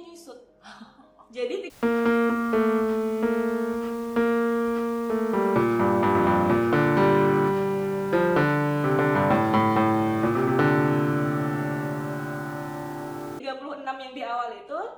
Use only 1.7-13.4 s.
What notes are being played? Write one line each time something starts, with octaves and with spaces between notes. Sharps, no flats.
A#3
A#3
A#3
A3
A#3
A#3
A3
G3
A#2
G2
G2
F2
G2
A#2
D3
G3
F3
D3
C3
D3
G2
A2
A2
A2
A#2
C3
C3
D3